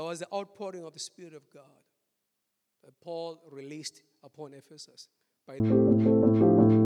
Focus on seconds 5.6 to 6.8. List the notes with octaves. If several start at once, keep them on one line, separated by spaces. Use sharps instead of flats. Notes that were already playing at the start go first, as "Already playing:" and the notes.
Already playing: A2
A3 C4 G4
A2
A3 C4 A4
A2
F3 D4 G4
A2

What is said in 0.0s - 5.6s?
was the outpouring of the Spirit of God that Paul released upon Ephesus by